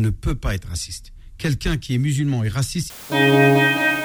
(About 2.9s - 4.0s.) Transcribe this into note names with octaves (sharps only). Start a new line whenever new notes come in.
C#3 D#4
D#4
D#4
D#4